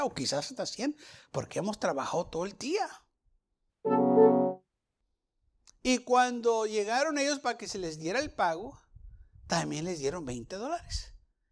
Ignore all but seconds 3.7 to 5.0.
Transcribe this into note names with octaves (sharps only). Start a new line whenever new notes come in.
C#3 F#3 B3 A4
A4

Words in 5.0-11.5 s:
Y cuando llegaron ellos para que se les diera el pago, también les dieron 20 dólares.